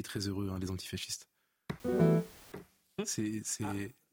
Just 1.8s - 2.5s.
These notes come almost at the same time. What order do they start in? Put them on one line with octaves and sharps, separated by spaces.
B3 F#4 G3 A3 E3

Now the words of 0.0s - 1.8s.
et très heureux, hein, les antifascistes.